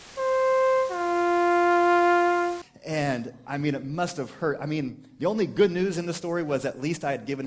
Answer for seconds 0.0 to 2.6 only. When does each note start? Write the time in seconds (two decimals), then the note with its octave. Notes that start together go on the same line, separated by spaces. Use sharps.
0.18 C5
0.91 F4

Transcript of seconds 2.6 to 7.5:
And I mean, it must have hurt. I mean, the only good news in the story was at least I had given